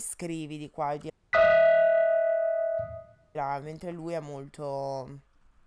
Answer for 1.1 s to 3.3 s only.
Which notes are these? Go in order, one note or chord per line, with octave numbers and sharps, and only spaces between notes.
D#5 E5 D#6 F#6 B6